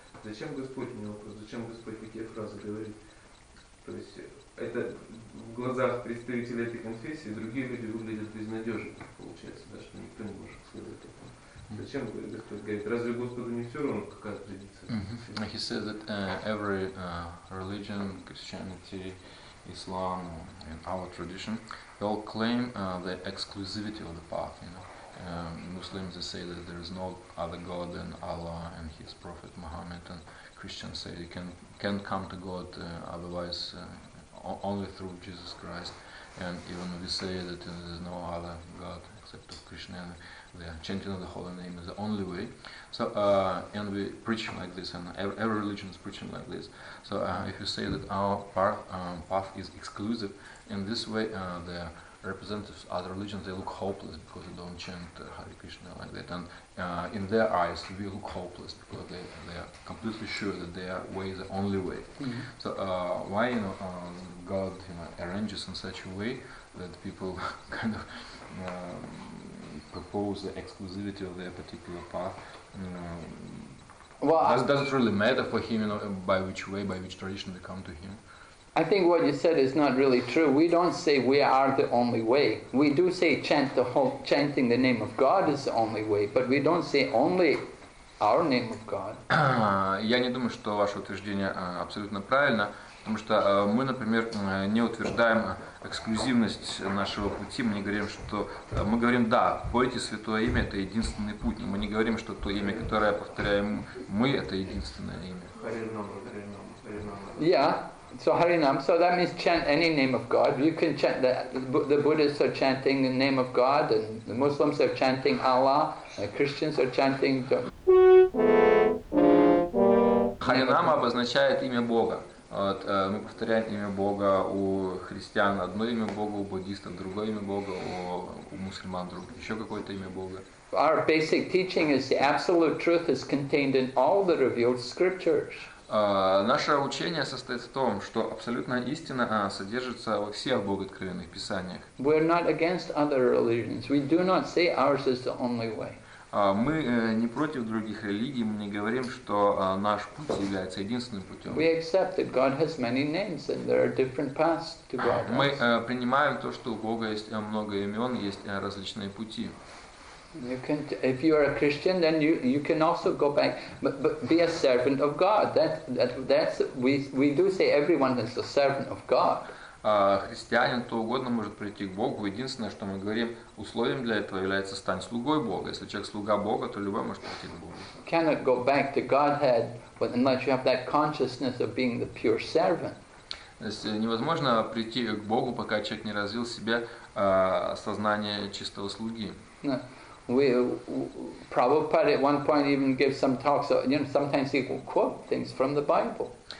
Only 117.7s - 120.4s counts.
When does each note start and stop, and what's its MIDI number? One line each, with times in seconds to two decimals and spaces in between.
117.88 118.22 66
118.36 118.94 53
118.36 118.94 56
118.36 118.94 57
118.36 118.94 59
119.13 119.63 44
119.13 119.63 49
119.13 119.63 52
119.13 119.63 53
119.13 119.63 62
119.74 120.27 47
119.74 120.27 55
119.74 120.27 58